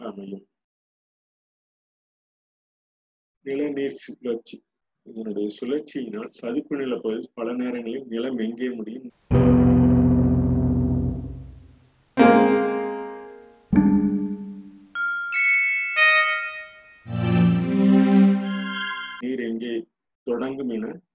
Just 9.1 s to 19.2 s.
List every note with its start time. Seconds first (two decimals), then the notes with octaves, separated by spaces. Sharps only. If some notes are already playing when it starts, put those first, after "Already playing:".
9.31 B1 F2 C3 B3
12.17 G#3 A#3 C4
13.73 G3 G#3 A#3 D4
14.95 F6
15.32 B6 C#7 E7
15.97 D#5
17.04 F#2 A#2 F3 D5 G5 E6
17.45 G3 C4
18.33 C6 F6 G6 G#6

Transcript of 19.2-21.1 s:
நீர் எங்கே தொடங்கும் என